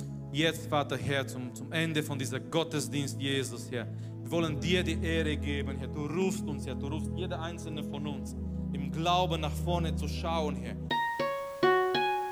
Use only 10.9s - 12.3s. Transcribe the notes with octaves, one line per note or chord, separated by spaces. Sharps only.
A#5
C#5
F#4
G#5